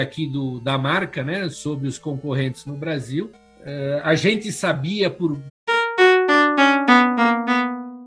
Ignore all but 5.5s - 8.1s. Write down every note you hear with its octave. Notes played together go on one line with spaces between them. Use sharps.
A#4
F#4
D4
C#4
B3
A#3
B3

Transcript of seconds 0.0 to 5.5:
aqui do, da marca, né, sobre os concorrentes no Brasil. É, a gente sabia por,